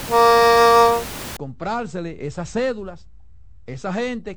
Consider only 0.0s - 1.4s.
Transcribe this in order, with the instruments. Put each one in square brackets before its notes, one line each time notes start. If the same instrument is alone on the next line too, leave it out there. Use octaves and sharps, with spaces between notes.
[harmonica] A#3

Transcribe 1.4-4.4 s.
comprársele esas cédulas, esa gente